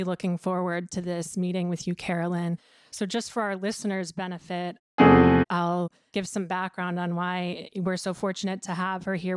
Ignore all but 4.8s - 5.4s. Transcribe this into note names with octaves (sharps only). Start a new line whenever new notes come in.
E2 C3 F3 A3 G#4